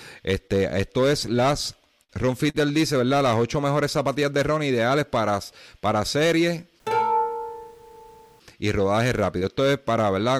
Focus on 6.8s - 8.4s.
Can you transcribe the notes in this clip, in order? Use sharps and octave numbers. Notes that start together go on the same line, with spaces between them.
A4 A#4